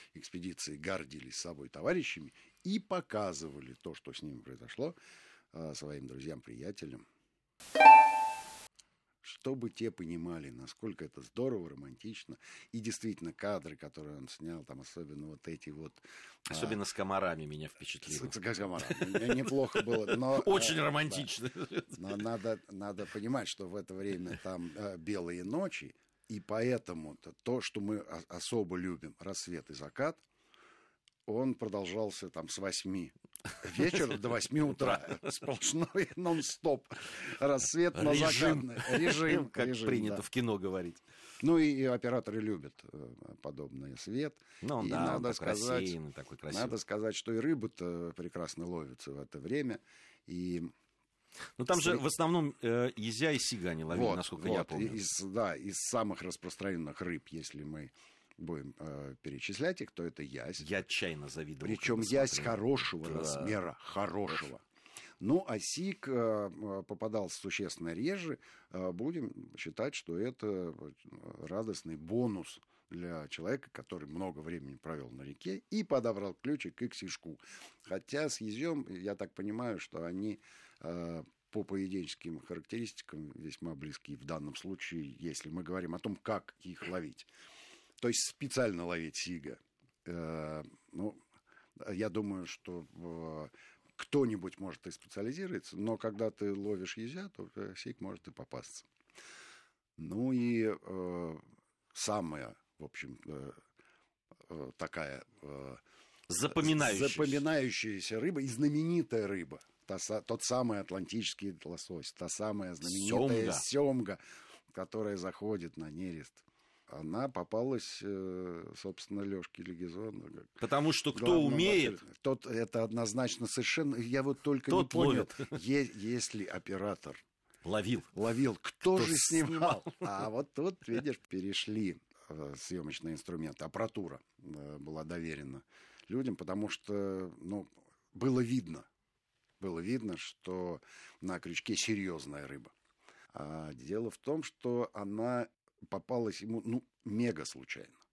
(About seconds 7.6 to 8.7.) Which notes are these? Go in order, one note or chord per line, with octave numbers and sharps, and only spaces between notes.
D#5 G5 A5